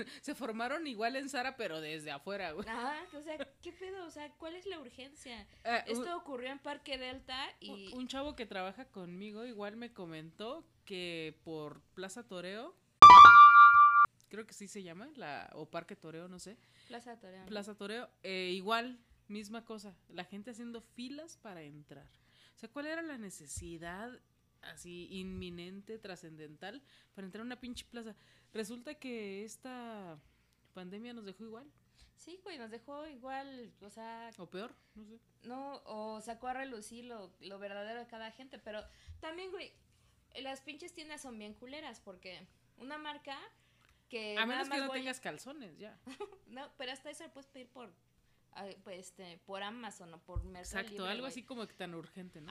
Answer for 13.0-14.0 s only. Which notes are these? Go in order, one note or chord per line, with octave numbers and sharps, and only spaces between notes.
D6
B5
C#6
F6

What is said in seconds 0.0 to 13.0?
se formaron igual en Sara, pero desde afuera, güey. ajá, o sea, ¿qué pedo? O sea, ¿cuál es la urgencia? Ah, Esto ocurrió en Parque Delta y... Un chavo que trabaja conmigo igual me comentó que por Plaza Toreo,